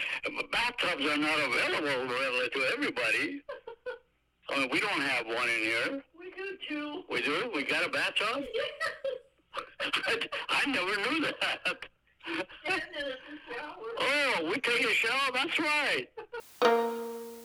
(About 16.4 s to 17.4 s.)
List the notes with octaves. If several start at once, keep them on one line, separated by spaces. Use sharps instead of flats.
B3
A#3